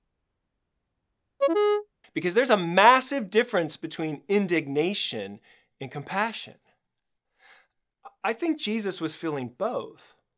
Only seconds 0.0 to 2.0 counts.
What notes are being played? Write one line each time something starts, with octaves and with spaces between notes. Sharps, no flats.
C#5
E4
G#4